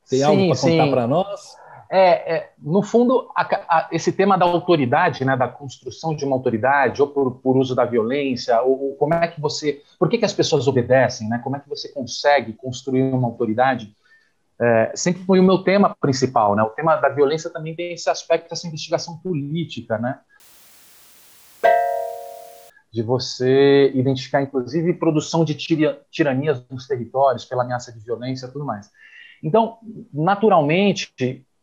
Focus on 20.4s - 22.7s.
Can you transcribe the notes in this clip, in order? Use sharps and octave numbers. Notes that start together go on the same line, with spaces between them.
A#4 C#5 E5 F5 A#5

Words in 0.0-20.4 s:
Tem sim, algo para contar para nós? É, é, no fundo, a, a, esse tema da autoridade, né, da construção de uma autoridade, ou por, por uso da violência, ou, ou, como é que você, por que, que as pessoas obedecem, né, como é que você consegue construir uma autoridade, é, sempre foi o meu tema principal, né, o tema da violência também tem esse aspecto, essa investigação política, né,